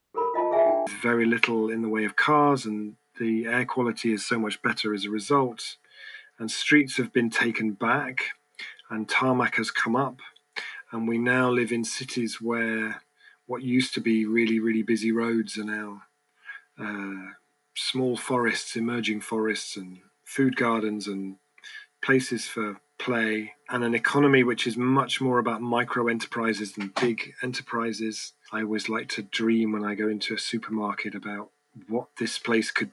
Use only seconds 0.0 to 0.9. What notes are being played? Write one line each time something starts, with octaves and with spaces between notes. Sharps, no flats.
G4 A4 A#4 B5
F4 D#5 A5
G#4 D5 E5 G#5
D4 G5